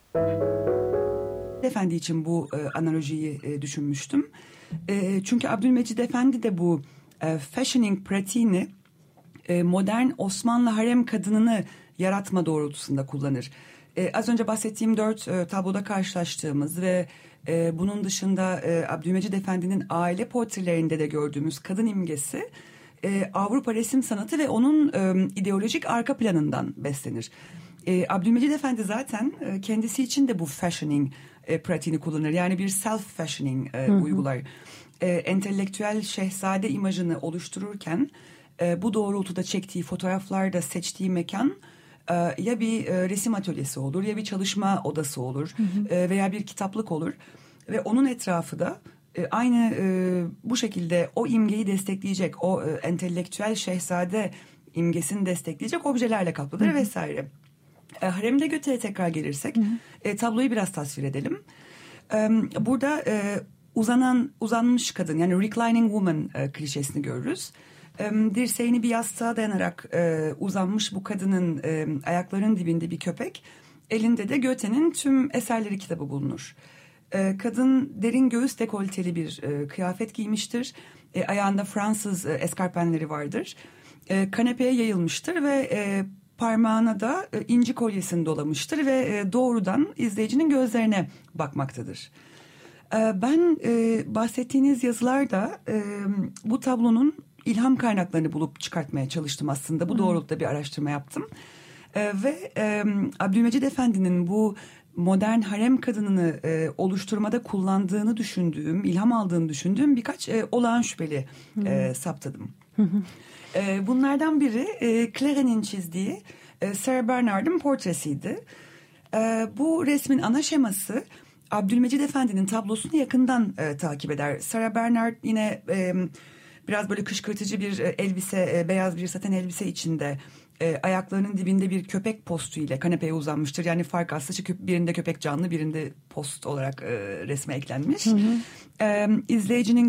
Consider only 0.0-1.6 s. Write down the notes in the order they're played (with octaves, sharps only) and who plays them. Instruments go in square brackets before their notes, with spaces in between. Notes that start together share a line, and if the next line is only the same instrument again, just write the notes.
[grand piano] G#2 E3 B4 E5
G#4 C#5
F#4 B4
G#4 C#5